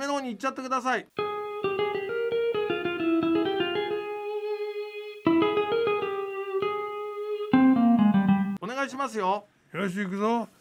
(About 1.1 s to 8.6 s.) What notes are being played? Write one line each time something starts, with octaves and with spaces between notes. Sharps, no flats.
G#4
G4
G#4
G4
A#4
A#4
G#4
F4
F4
E4
E4
G#4
G4
F4
G#4
G#4
E4
G#4
G#4
A#4
G#4
G4
G#4
C4
A#3
G#3
G3
G3